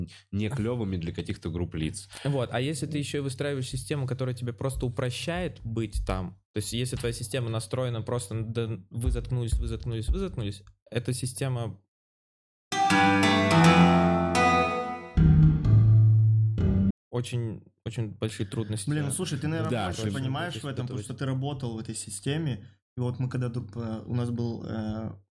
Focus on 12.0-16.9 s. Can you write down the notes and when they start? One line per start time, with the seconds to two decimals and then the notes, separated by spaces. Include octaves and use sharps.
12.72 G4
12.90 G2
13.23 A3
13.51 E2
13.64 F2
14.35 B3
15.17 F2 D#3
15.43 D4
15.65 A2
16.58 F#2 G3